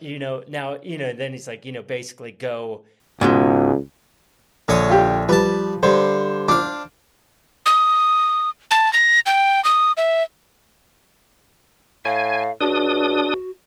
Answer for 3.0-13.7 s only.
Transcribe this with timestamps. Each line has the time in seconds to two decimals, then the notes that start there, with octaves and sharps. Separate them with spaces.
3.21 C#2 G#2 B2 G#3
4.68 A#1 D3 C#5 D#6
4.89 F4 G4
5.29 F3 G3 B4 A5
5.83 G2 D3 C5
6.48 D4 F5 D6
7.66 D#6
8.71 A5
8.93 A#6
9.26 G5
9.64 D#6
9.97 E5
12.05 A2 F5 G#5
12.61 C#2 D4 F#4 D#6